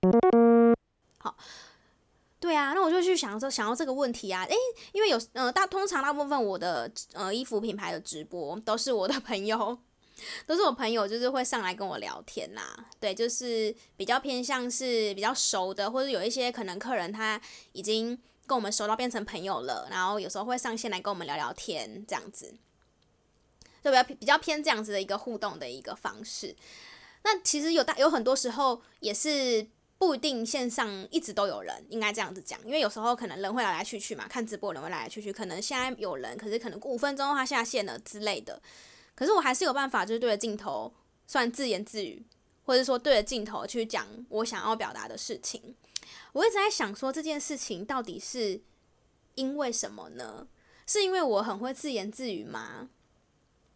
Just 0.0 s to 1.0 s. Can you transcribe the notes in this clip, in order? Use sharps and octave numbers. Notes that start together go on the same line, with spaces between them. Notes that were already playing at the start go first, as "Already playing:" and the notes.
F#3
A#3
F#4
A#3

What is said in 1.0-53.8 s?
好，对啊，那我就去想说，想到这个问题啊，诶，因为有呃大通常大部分我的呃衣服品牌的直播都是我的朋友，都是我朋友，就是会上来跟我聊天啦。对，就是比较偏向是比较熟的，或者有一些可能客人他已经跟我们熟到变成朋友了，然后有时候会上线来跟我们聊聊天，这样子。就比较比较偏这样子的一个互动的一个方式，那其实有大有很多时候也是不一定线上一直都有人，应该这样子讲，因为有时候可能人会来来去去嘛，看直播人会来来去去，可能现在有人，可是可能五分钟他下线了之类的，可是我还是有办法，就是对着镜头算自言自语，或者说对着镜头去讲我想要表达的事情。我一直在想说这件事情到底是因为什么呢？是因为我很会自言自语吗？